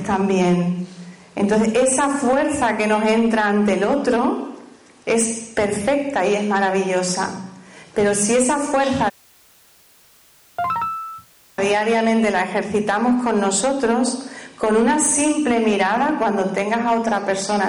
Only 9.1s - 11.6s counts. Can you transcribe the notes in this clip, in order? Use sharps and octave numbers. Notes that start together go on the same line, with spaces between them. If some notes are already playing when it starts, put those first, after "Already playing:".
F5
C6
E6
A#5
E6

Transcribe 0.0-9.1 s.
también. Entonces, esa fuerza que nos entra ante el otro es perfecta y es maravillosa. Pero si esa fuerza